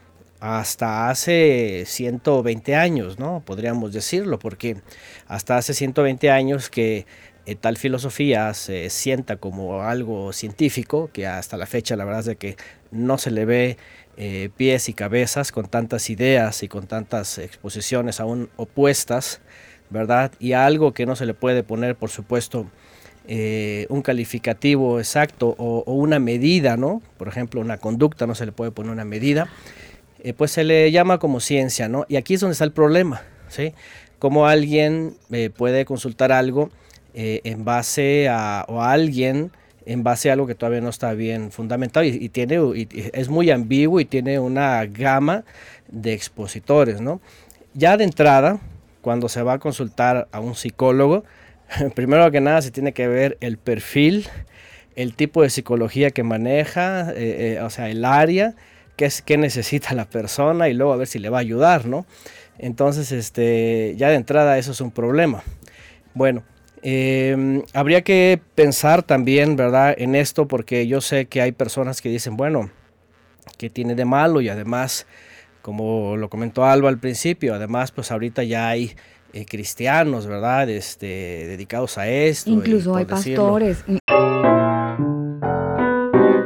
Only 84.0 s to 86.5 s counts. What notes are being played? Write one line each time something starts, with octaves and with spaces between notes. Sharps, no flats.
C3 G#4 C#5 D5 D6 E7
A#2 E4 C5
D3
F1 F#5
B3
B2 G3 G#3 C4 D#4 F#4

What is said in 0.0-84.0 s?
hasta hace 120 años, ¿no? Podríamos decirlo, porque hasta hace 120 años que eh, tal filosofía se sienta como algo científico, que hasta la fecha la verdad es de que no se le ve eh, pies y cabezas con tantas ideas y con tantas exposiciones aún opuestas, ¿verdad? Y algo que no se le puede poner, por supuesto, eh, un calificativo exacto o, una medida, ¿no? Por ejemplo, una conducta no se le puede poner una medida, eh, pues se le llama como ciencia, ¿no? Y aquí es donde está el problema, ¿sí? Cómo alguien eh, puede consultar algo en base a, alguien en base a algo que todavía no está bien fundamentado y, tiene, es muy ambiguo y tiene una gama de expositores, ¿no? Ya de entrada, cuando se va a consultar a un psicólogo, primero que nada se tiene que ver el perfil, el tipo de psicología que maneja, eh, eh, o sea, el área, qué, es, necesita la persona y luego a ver si le va a ayudar, ¿no? Entonces, este, ya de entrada eso es un problema. Bueno, Em, habría que pensar también, ¿verdad?, en esto porque yo sé que hay personas que dicen, bueno, ¿qué tiene de malo? Y además, como lo comentó Alba al principio, además, pues ahorita ya hay eh, cristianos, ¿verdad? Este, dedicados a esto. Incluso hay pastores,